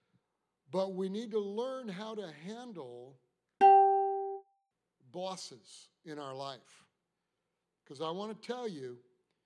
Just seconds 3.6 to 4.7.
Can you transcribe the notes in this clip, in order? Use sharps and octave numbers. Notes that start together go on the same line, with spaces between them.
G4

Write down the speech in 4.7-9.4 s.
bosses in our life. Because I want to tell you,